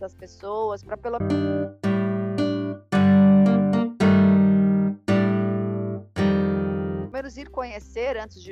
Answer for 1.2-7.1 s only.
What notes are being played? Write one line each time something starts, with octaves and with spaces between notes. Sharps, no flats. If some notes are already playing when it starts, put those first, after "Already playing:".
Already playing: G2 D#3 G3
D4
A2 G3
D4
G2 D3 G3
A#3
A#3
G2 D#3 G3 A3
A2 G3 D4
F2 D#3 G3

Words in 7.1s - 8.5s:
menos ir conhecer antes de